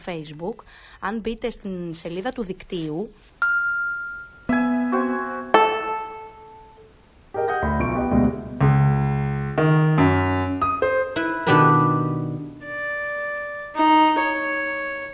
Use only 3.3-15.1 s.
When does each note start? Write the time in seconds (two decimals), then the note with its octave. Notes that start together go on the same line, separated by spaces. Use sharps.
3.42 F6
4.49 B3 E5 G#5
4.92 C4 F#4
5.54 A4
7.34 G4 G#4 A#4 D#5 G5
7.48 F#5 D#6 G6 A#6
7.62 D2 B5
7.79 B1 F3 C#6 D7
7.95 B3 G4 D#5
8.11 D2 B2 G3 G#3 B3
8.61 C#2
9.58 D#3
9.98 F#2
10.62 D#6
10.82 C5
11.16 E4 B4
11.47 B2 D#3 D4 G4 A4 B4
12.65 D5
13.75 D#4
14.19 C#5